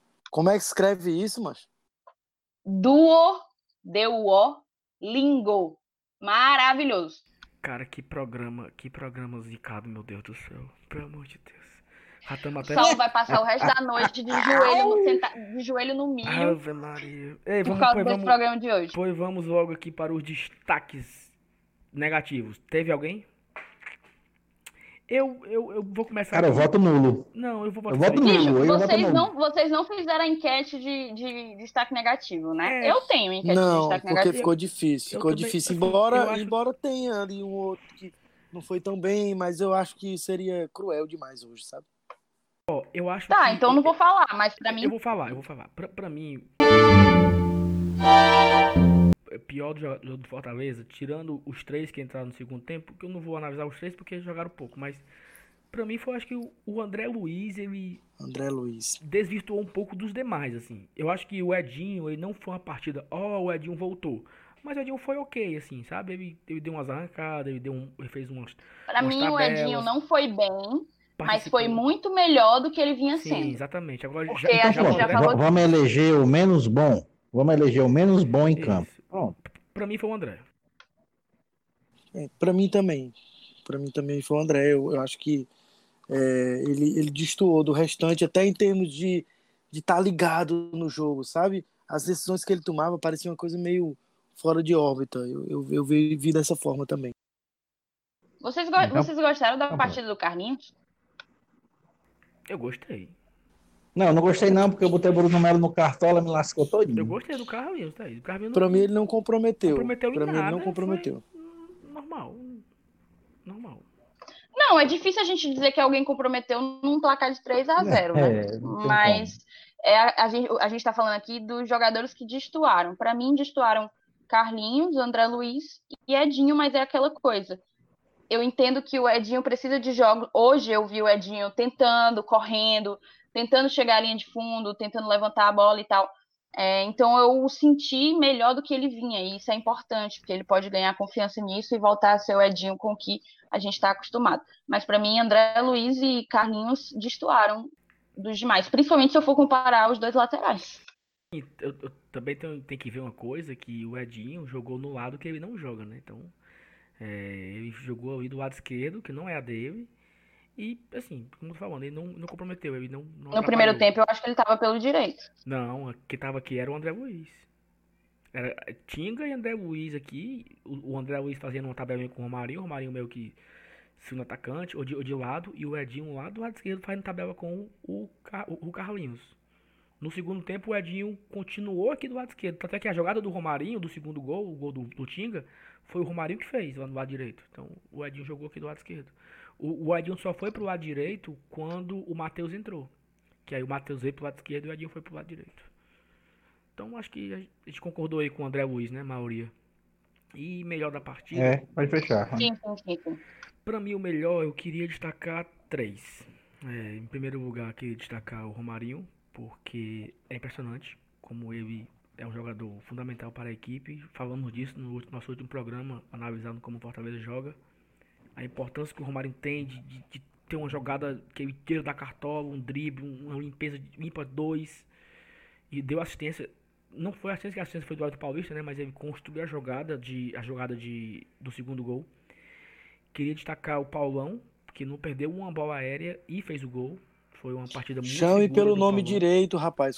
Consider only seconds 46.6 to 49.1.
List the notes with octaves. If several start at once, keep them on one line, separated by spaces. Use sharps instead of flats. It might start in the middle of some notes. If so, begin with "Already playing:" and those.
Already playing: D4 A4 D5
A2
G2
F2
F2
E4 A#4 D5 G5
F2